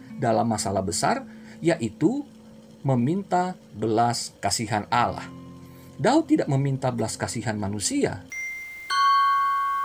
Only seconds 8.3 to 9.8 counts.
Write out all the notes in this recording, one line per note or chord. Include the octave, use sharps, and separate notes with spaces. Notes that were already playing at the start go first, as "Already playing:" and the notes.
C7
C#6 F#6 G6 G7